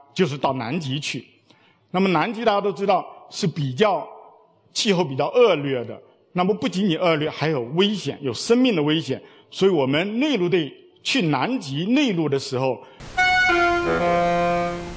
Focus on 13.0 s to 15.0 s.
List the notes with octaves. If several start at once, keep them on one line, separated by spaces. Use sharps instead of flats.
F#5
F4
E2
F3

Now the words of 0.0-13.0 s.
就是到南极去。那么南极大家都知道是比较气候比较恶劣的。那么不仅仅恶劣，还有危险，有生命的危险。所以我们内陆队去南极内陆的时候